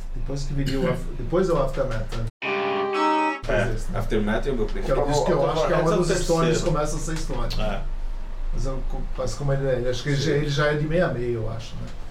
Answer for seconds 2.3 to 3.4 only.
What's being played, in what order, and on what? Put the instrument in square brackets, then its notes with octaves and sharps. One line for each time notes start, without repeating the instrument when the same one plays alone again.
[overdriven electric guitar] G2 C#3 [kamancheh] G#3 G4
[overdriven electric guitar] C#4 [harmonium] D#4 [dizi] E6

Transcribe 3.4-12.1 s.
É, né? Aftermath é o meu Que é disco que eu acho que é uma é das histórias terceiro. começa essa história. É. Mas, eu, mas como ele, ele- acho que ele já, ele já é de 66, eu acho, né?